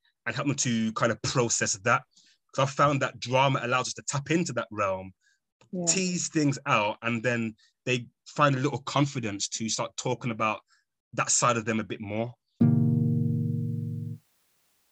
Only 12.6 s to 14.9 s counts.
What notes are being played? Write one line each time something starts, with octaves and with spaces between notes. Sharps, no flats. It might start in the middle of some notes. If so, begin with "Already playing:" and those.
A2 C3 D#3 A#3